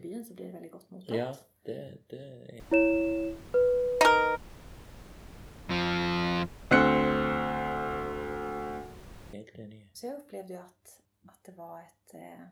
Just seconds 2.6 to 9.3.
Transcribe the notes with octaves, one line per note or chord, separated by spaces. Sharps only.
E4 C#5 E7
B4
D#4 A#4
F2 F3
D2 C4 F#6 C#7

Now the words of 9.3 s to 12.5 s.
helt enig. Så jag upplevde ju att, att det var ett eh,